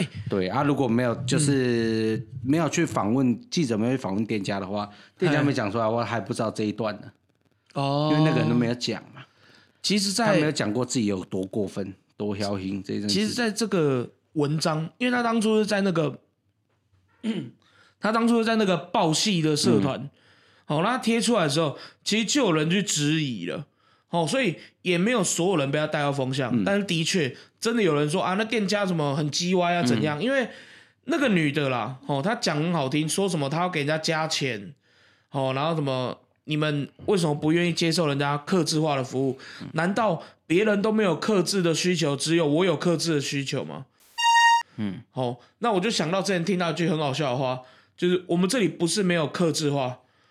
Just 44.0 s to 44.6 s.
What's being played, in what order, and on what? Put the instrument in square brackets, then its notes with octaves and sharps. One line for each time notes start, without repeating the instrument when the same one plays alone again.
[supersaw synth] A#5